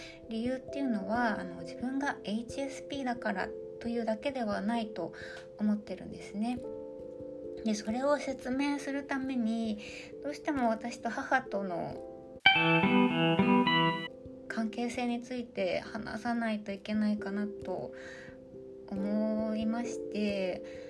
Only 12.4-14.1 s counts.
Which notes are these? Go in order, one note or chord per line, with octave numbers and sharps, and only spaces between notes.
G5
E3 A5
G3 B3
E3
G3 B3
E3 B5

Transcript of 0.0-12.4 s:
理由っていうのはあの自分が HSP だから というだけではないと思ってるんですね。でそれを説明するためにどうしても私と母との